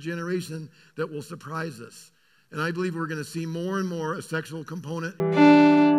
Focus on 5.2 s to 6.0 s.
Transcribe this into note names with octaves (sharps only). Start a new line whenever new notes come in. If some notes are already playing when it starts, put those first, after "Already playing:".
Already playing: E3 G3
D4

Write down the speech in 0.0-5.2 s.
generation that will surprise us. And I believe we're going to see more and more a sexual component